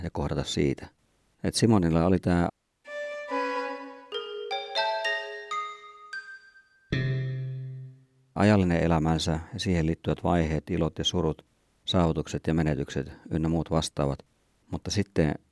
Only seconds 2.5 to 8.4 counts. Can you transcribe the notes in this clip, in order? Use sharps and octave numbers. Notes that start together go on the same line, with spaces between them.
D5
C#4 B4
G#4 A#4
C#5 G5
C#5 E5 A5 G6
G#4 C#5 A#6 F7
D#6 C7
G6
C3